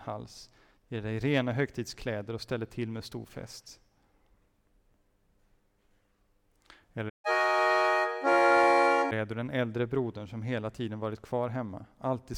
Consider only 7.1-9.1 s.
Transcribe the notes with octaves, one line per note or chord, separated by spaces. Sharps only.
F#4 A#4 D#5 G#5
C#4 F4 A#4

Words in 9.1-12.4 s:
är du den äldre brodern som hela tiden varit kvar hemma, alltid